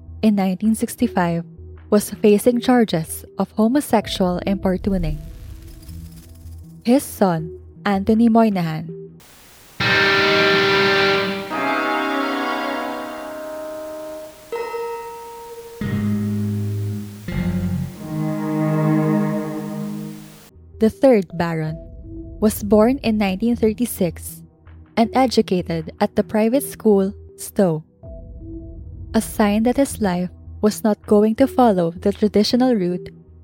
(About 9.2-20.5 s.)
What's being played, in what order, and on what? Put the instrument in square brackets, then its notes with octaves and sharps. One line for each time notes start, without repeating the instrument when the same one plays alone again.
[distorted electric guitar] G3 D#4
[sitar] C3 [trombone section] B3 [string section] C#4 F5 A#5 [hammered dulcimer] D#4 G#4
[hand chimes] A#4 A#5
[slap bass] G#2 C3 G#3
F#1 F3
[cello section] D#3 G#3